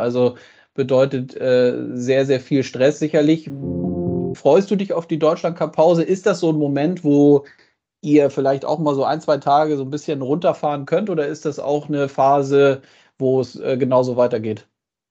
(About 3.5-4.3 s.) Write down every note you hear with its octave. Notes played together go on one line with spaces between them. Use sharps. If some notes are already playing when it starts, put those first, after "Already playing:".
Already playing: C#3
F2
F3
C3